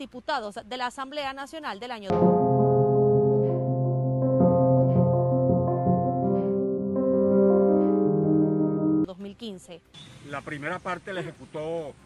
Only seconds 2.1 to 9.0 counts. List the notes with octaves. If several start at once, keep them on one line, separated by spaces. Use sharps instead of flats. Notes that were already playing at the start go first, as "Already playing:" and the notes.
Already playing: F3 G#3
F3
C3
G#3
C3
G#3
C3
C4
F4
C3
F4
C4
C4
F3
C3
C4
F3
F4
C4
F3
F4
F3
C4
G3
G3
C4
G3
C4
G3
G3
F4
D#4
G#4
D#3
D#4
D#4
D#4
D#4